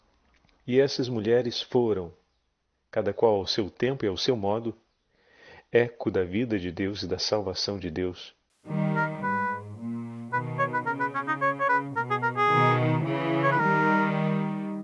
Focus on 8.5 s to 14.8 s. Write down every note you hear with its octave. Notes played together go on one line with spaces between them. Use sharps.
D#3 G3
A#4
G#2 B4
A#2
B2 D#3 B4
C#5
B4
C#3 A#4
B4
C#4
D#4
C#5
C#5
B4
B2 A#4
G#4
A#4
G#4
B2 D#3
C#3 E3
C#5
B4
D#3 G3 A#4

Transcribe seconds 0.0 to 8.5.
E essas mulheres foram, cada qual ao seu tempo e ao seu modo, eco da vida de Deus e da salvação de Deus